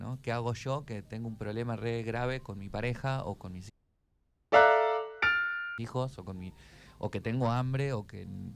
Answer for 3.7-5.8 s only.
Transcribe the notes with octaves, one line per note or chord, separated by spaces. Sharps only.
A4 D5 E5 F5 A#5 F#6
F6 A6 D7